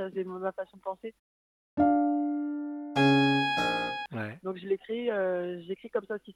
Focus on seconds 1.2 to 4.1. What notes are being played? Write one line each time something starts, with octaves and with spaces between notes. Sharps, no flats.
D4 F5
C#3 G#5
A#1 D#4